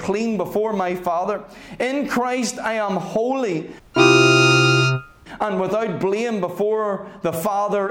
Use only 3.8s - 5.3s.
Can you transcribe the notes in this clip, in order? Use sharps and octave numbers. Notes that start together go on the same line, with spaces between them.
C3 E4 F4 G4 D#6 F6